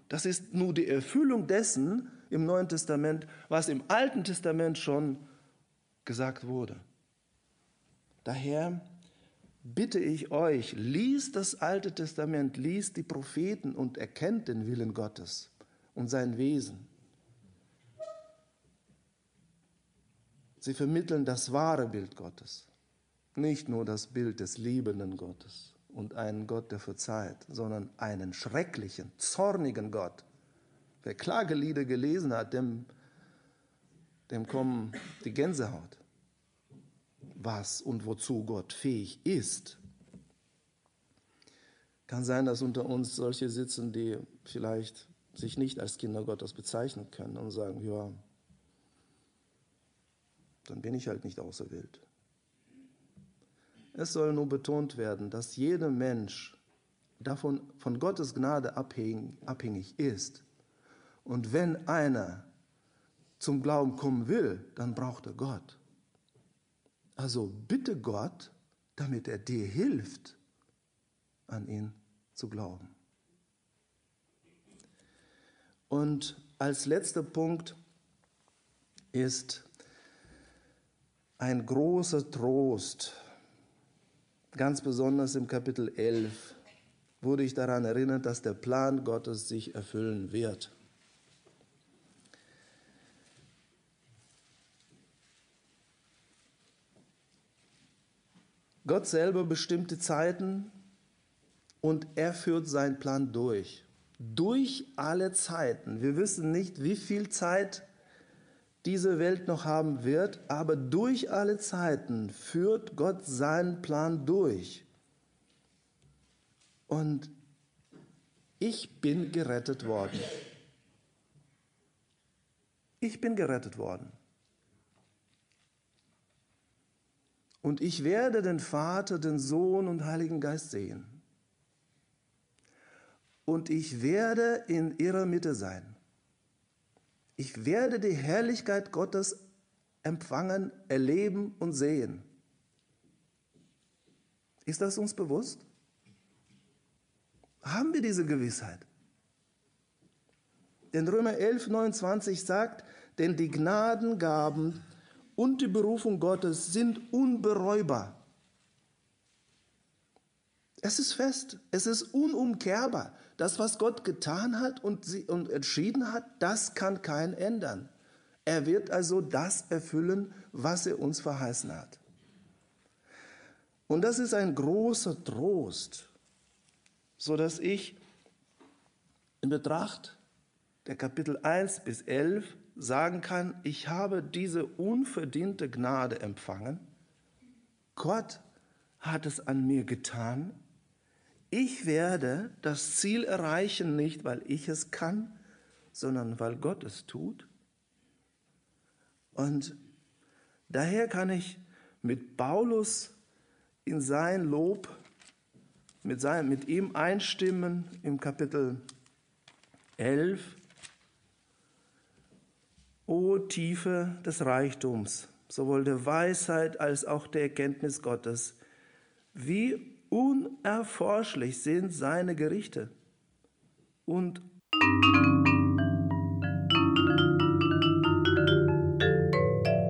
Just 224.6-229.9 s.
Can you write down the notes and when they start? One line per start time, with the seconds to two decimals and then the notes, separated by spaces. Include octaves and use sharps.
224.73 D#4
224.81 G2 C4 D4
225.03 C#4 D#4
225.14 D3 F3 C4
225.24 C#4
225.46 G2 C4 D4
225.78 E3
226.10 G2
226.42 D3 F3
226.70 E4
226.75 F#2 C#4 D#4
226.96 D#4 F4
227.07 D3 F3
227.18 D#4 F4
227.40 G2 D4 E4
227.61 D4 E4
227.71 D#3
227.82 D4 E4
228.03 F#2 D#4 F4
228.25 E4 F#4
228.36 D3 F3
228.48 F4 G4
228.68 F2
229.00 D3 F3 G4 A4
229.33 A2 B4 C#5
229.65 F3 D5 E5